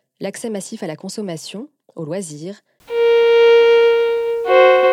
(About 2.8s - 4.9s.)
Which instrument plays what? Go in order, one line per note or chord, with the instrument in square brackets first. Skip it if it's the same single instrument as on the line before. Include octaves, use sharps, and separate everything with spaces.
[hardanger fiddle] A#4
F#4 C5